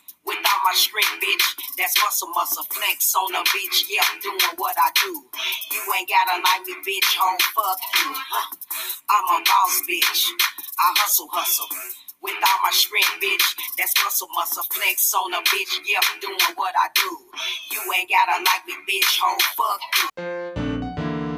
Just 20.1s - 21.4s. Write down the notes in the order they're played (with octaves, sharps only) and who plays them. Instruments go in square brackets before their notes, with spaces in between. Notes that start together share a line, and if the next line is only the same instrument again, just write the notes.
[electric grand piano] F3 C5
[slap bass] A#1 C4 [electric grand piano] D#2 A3 D4
[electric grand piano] F#5
[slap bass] D2 E3 [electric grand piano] D3 A#3 E4